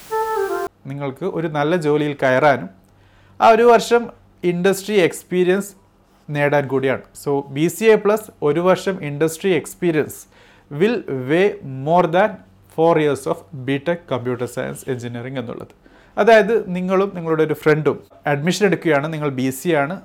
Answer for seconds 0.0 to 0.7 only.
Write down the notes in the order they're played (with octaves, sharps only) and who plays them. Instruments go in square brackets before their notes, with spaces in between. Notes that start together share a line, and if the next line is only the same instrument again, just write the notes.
[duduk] A4
A4
G4
F4